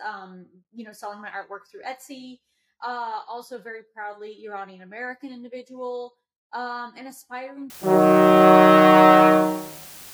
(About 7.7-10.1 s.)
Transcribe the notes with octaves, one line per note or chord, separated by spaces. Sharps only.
D#3 F#3